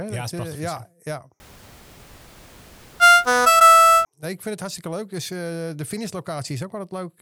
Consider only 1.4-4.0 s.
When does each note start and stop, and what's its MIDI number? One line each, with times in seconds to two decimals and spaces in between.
3.01 3.17 77
3.27 3.42 59
3.46 3.58 76
3.61 4.00 76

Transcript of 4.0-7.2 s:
Nee, ik vind het hartstikke leuk. Dus eh, de finishlocatie is ook altijd leuk.